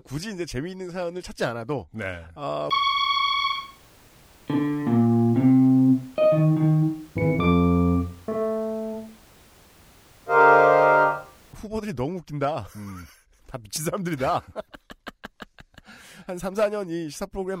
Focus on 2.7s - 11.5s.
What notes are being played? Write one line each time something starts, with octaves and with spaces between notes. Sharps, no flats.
C#6
D3
A#2
C3
D#5
D#3
D#3
G#1 E3 C#7
F2 D6
A3
D3 G4 A#4 C5 D#5 F5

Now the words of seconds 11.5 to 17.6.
후보들이 너무 웃긴다. 음, 다 미친 사람들이다. 한 3, 4년 이 시사 프로그램